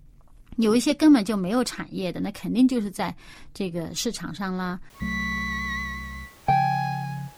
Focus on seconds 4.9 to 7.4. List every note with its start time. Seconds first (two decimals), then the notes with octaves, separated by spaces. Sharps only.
5.01 C2 F#3 A3 C#6 B6
6.48 C#3 F3 G5 G#5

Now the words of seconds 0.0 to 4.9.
有一些根本就没有产业的，那肯定就是在这个市场上啦。